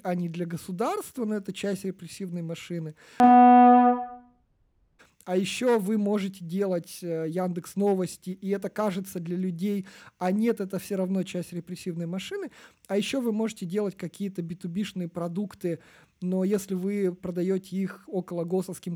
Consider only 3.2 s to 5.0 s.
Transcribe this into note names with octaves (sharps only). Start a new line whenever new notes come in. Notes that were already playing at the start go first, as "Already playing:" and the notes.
Already playing: B3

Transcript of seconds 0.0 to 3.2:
а не для государства, но это часть репрессивной машины.